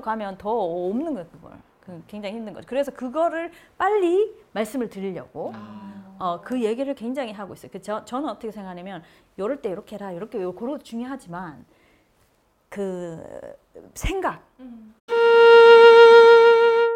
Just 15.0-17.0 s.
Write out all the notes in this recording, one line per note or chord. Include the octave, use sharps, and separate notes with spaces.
A#4